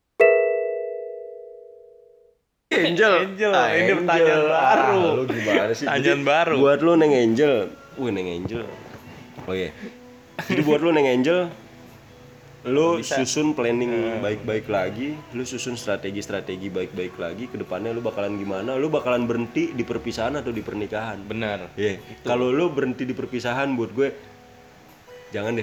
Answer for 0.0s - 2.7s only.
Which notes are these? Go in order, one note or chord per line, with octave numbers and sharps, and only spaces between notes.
G#4 A#4 B4 E5 B6 E7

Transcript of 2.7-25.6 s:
Angel. Angel, Ah, ini pertanyaan Ah, baru. lu gimana sih? Pertanyaan baru. Buat lu Neng Angel. Wih, Neng Angel. Oh iya. Jadi buat lu Neng Angel lu susun planning baik-baik lagi, lu susun strategi-strategi baik-baik lagi ke depannya lu bakalan gimana? Lu bakalan berhenti di perpisahan atau di pernikahan? bener Iya. Kalau lu berhenti di perpisahan buat gue jangan